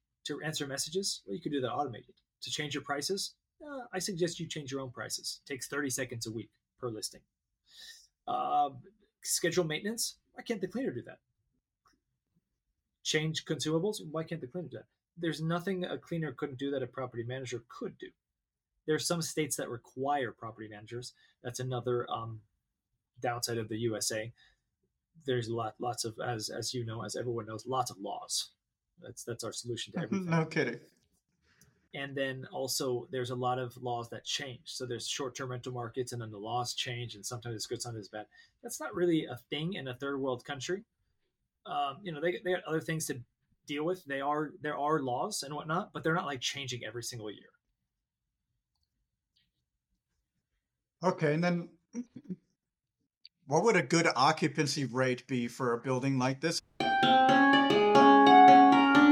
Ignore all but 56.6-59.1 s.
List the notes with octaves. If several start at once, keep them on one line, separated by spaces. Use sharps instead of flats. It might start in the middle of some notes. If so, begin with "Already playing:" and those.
G5
C4
C#4
D5
G#3
C#4
F#5
C#4
A#4
D4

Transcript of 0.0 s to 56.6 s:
To answer messages? Well, you could do that automated. To change your prices? Uh, I suggest you change your own prices. It takes 30 seconds a week per listing. Uh, schedule maintenance? Why can't the cleaner do that? Change consumables? Why can't the cleaner do that? There's nothing a cleaner couldn't do that a property manager could do. There are some states that require property managers. That's another um, downside of the USA there's a lot, lots of, as as you know, as everyone knows, lots of laws. That's that's our solution to everything. no kidding. And then also there's a lot of laws that change. So there's short-term rental markets, and then the laws change, and sometimes it's good, sometimes it's bad. That's not really a thing in a third world country. Um, you know, they they got other things to deal with. They are there are laws and whatnot, but they're not like changing every single year. Okay, and then what would a good occupancy rate be for a building like this?